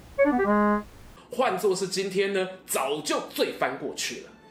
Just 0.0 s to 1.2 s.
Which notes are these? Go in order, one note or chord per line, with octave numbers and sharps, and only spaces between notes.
C#5
D4
B3
G4
G#3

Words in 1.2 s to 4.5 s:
换作是今天呢，早就醉翻过去了。